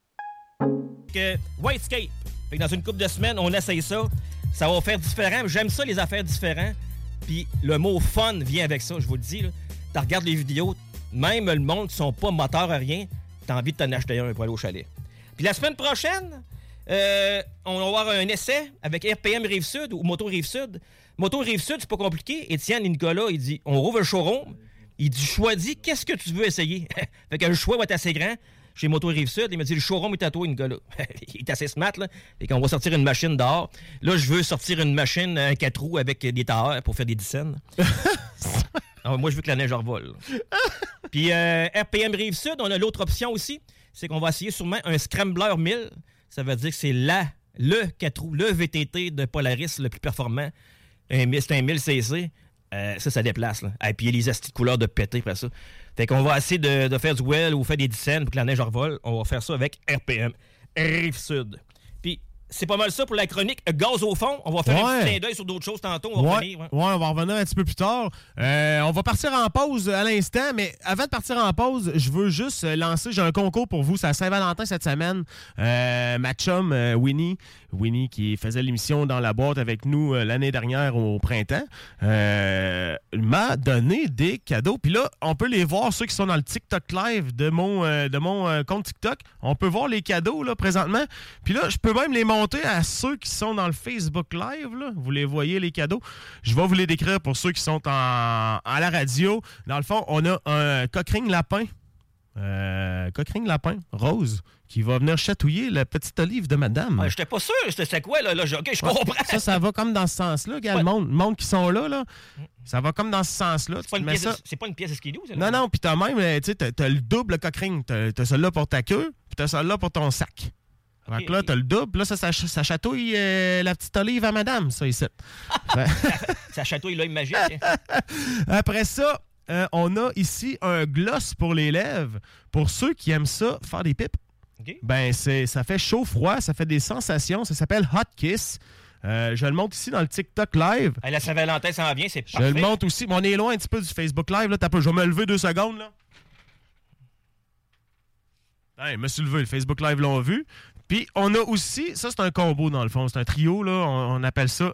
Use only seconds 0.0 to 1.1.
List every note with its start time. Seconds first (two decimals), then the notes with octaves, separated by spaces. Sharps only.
0.19 G#5
0.60 C#3 A3 A#3 C4 C#4 G#4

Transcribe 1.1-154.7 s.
que Whitescape. Fait que dans une couple de semaines, on essaye ça. Ça va faire différent. J'aime ça, les affaires différentes. Puis le mot fun vient avec ça, je vous le dis. Tu les vidéos, même le monde qui sont pas moteurs à rien, t'as envie de t'en acheter un pour aller au chalet. Puis la semaine prochaine, euh, on va avoir un essai avec RPM Rive-Sud ou Moto Rive-Sud. Moto Rive-Sud, c'est pas compliqué. Étienne et Nicolas, il dit on rouvre le showroom. Il dit choisis qu'est-ce que tu veux essayer? fait que le choix va être assez grand chez Moto Rive-Sud. Il m'a dit le showroom est à toi, Nicolas. il est assez smart, là. Fait qu'on va sortir une machine dehors. Là, je veux sortir une machine, un 4 roues avec des tailleurs pour faire des dizaines. Ah, moi, je veux que la neige revole. Puis euh, RPM Rive-Sud, on a l'autre option aussi. C'est qu'on va essayer sûrement un Scrambler 1000. Ça veut dire que c'est la, le 4 roues, le VTT de Polaris le plus performant. C'est un 1000 cc. Euh, ça, ça déplace. Là. Et puis, il y a les astis de couleur de pété après ça. Fait qu'on va essayer de, faire du well ou faire des dizaines pour que la neige revole. On va faire ça avec RPM Rive-Sud c'est pas mal ça pour la chronique Gaz au fond. On va faire un petit clin d'œil sur d'autres choses tantôt. On va revenir. Ouais. on va revenir un petit peu plus tard. Euh, on va partir en pause à l'instant, mais avant de partir en pause, je veux juste lancer, j'ai un concours pour vous. C'est à Saint-Valentin cette semaine. Euh, ma chum, euh, Winnie, Winnie qui faisait l'émission dans la boîte avec nous l'année dernière au printemps, m'a donné des cadeaux. Puis là, on peut les voir, ceux qui sont dans le TikTok live de mon, de mon compte TikTok. On peut voir les cadeaux là présentement. Puis là, je peux même les montrer à ceux qui sont dans le Facebook Live. Vous les voyez, les cadeaux. Je vais vous les décrire pour ceux qui sont en, à la radio. Dans le fond, on a un coquering lapin. Euh, lapin, rose, qui va venir chatouiller la petite olive de madame. Je J'étais pas sûr, c'était quoi, là? là je comprends. Ça, ça va comme dans ce sens-là, gars. Le monde, monde qui sont là, là, ça va comme dans ce sens-là. C'est pas, pas, une pièce skidoo, ça? Non, non, puis t'as même, tu sais, t'as le double coquering. T'as as celle-là pour ta queue, puis t'as celle-là pour ton sac. Donc là, t'as le double. Là, ça, ça, chatouille euh, la petite olive à madame, ça, ici. ça chatouille l'œil magique. Après ça, euh, on a ici un gloss pour les lèvres. Pour ceux qui aiment ça, faire des pipes. Ben, c'est, ça fait chaud-froid, ça fait des sensations. Ça s'appelle Hot Kiss. Euh, je le montre ici dans le TikTok live. la Saint-Valentin s'en vient, c'est parfait. Je le montre aussi. Mais on est loin un petit peu du Facebook live. Là, je vais me lever deux secondes. Là. Hey, me suis levé, le Facebook Live l'ont vu. Puis on a aussi, ça c'est un combo dans le fond, c'est un trio, là, on, appelle ça